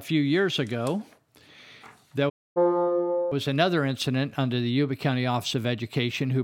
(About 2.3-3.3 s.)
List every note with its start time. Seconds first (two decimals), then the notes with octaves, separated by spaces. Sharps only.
2.57 F3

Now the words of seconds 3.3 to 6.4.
was another incident under the Yuba County Office of Education, who